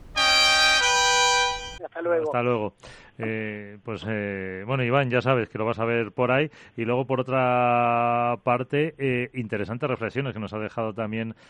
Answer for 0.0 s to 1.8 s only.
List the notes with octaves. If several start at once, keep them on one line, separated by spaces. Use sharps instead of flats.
C#4 D#5 G5
B4 G5